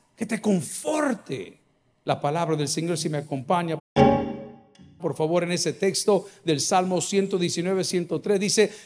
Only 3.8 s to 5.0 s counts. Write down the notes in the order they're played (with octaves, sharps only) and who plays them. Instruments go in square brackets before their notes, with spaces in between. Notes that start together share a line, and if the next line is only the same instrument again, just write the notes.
[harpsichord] D#2 C#3 G3 G#3 C#4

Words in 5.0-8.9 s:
por favor, en ese texto del Salmo 119, 103, dice,